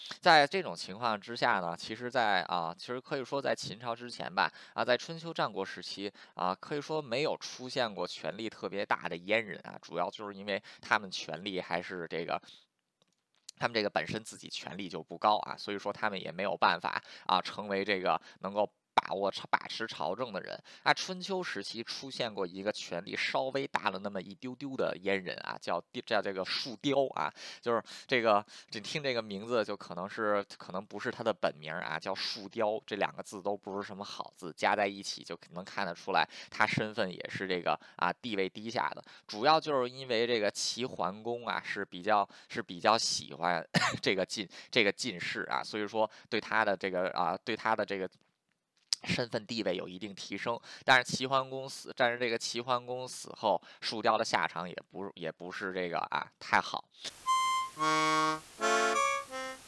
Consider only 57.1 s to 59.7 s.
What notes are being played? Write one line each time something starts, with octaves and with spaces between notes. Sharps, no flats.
C6
D#3 C#6
A3 C#4 F4
C#5 D6
C4